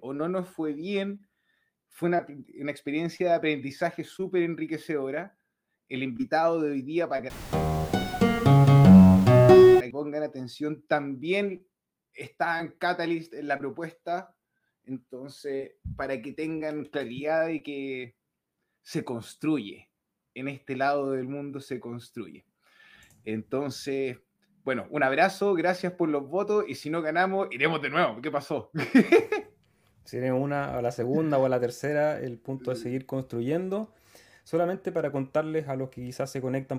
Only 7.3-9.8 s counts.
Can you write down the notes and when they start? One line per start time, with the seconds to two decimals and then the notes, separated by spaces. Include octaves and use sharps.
7.53 D#2
7.93 F#5
8.21 A#3
8.46 C#3
8.67 C#3
8.85 F#2
9.27 B2
9.49 F#4